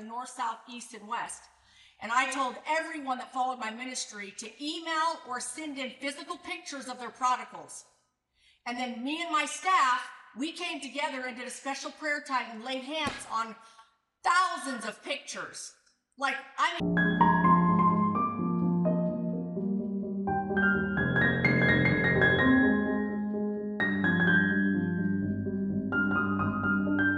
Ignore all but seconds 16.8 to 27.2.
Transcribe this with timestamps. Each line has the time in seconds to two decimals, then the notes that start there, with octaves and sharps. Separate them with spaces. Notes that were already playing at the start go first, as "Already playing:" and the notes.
Already playing: A#1
16.97 G#3 G#6
17.20 A#1 A#5
17.44 F3 C6
17.67 G#2
17.79 C6
17.91 G#2
18.14 A#3 D6
18.39 F3
18.62 F3
18.85 A#3 D#5
19.09 F3
19.33 A#3
19.56 G3
19.80 G3
20.03 G3
20.27 D#2 G5
20.50 G3
20.57 G6
20.62 F6
20.75 D#2
20.97 F1 G#6
21.16 G#6
21.20 A#3 A#6
21.45 F1 C7
21.62 G#6
21.69 F1 A#6
21.85 C7
21.92 F1
22.04 A#6
22.15 D#2
22.22 G#6
22.39 C4 A#6
22.63 G#3
22.86 G#3
23.09 G#3
23.33 G#3
23.57 G#3
23.80 G2 A#6
24.04 F3 G#6
24.20 G#6
24.27 G2 G6
24.51 G2
24.74 F3
24.98 G2
25.22 G#1
25.46 G3
25.69 G#1
25.92 G2 F6
26.11 F6
26.16 G2 D#6
26.39 G#1 D#6
26.63 G2 F6
26.86 D4
26.99 G6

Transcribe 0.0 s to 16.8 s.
the north, south, east, and west. And I told everyone that followed my ministry to email or send in physical pictures of their prodigals. And then me and my staff, we came together and did a special prayer time and laid hands on thousands of pictures. Like, I